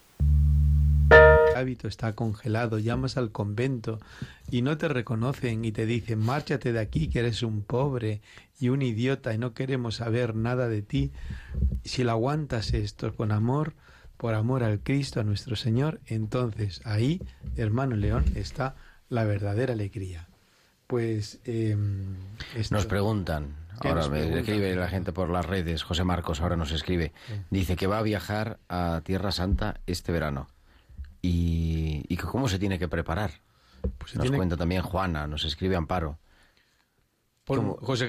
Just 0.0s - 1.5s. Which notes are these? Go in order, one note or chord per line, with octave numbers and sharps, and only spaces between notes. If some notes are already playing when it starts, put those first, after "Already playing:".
D2
A#4 D#5 A6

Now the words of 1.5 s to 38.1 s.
hábito está congelado, llamas al convento y no te reconocen y te dicen, márchate de aquí que eres un pobre y un idiota y no queremos saber nada de ti, si lo aguantas esto con amor, por amor al Cristo, a nuestro Señor, entonces ahí, hermano León, está la verdadera alegría. Pues eh, esto- Nos preguntan, ¿Qué ahora nos me escribe la gente por las redes, José Marcos ahora nos escribe, dice que va a viajar a Tierra Santa este verano. Y, y que cómo se tiene que preparar. pues Nos tiene- cuenta también Juana, nos escribe Amparo. Pon- ¿Cómo? José